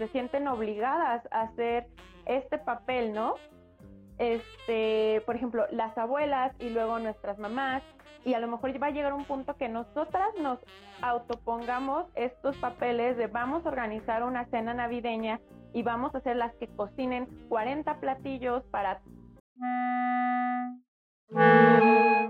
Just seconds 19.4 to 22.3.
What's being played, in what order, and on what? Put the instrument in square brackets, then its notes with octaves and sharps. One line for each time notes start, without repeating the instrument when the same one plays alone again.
[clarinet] B3
[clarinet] E3 [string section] A3 A#3
[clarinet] G#5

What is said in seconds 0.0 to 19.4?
se sienten obligadas a hacer este papel, ¿no? este, por ejemplo, las abuelas y luego nuestras mamás, y a lo mejor va a llegar un punto que nosotras nos autopongamos estos papeles de vamos a organizar una cena navideña y vamos a ser las que cocinen 40 platillos para